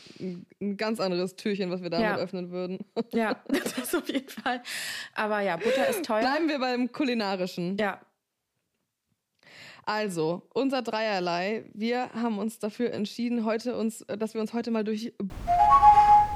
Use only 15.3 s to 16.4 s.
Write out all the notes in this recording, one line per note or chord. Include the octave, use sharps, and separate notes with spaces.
F5
G#5
C#6
G#5
G#5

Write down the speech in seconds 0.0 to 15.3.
ein, ein ganz anderes Türchen, was wir damit öffnen würden. Ja, das ist auf jeden Fall. Aber ja, Butter ist teuer. Bleiben wir beim kulinarischen. Ja. Also, unser Dreierlei. Wir haben uns dafür entschieden, heute uns, dass wir uns heute mal durch